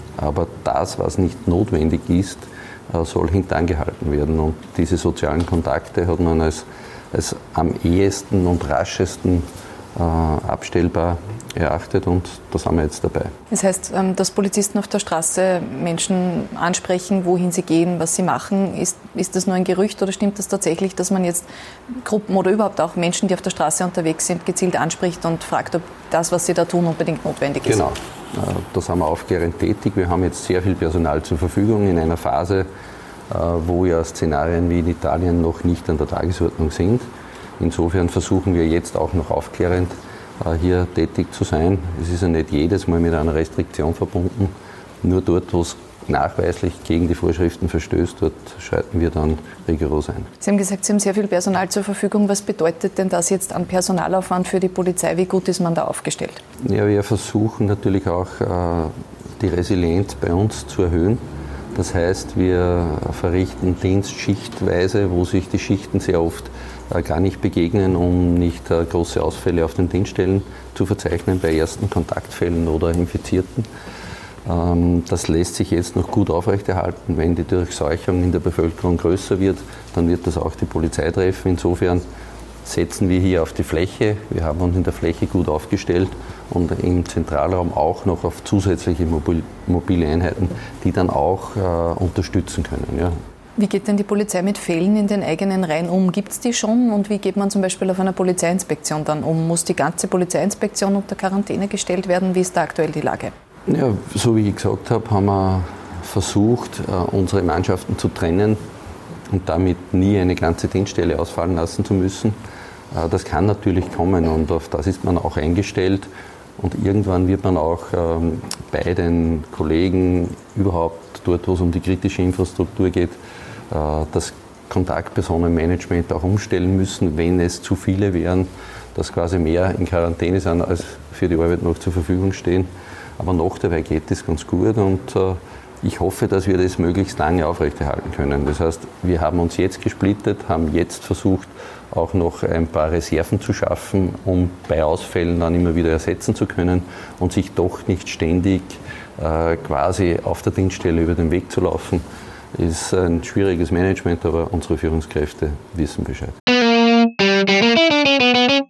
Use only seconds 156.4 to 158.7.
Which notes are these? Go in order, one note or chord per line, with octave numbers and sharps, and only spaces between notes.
B3
A#3
G3
G3
A#3
E4
D4
C#4
B3
B3
C#4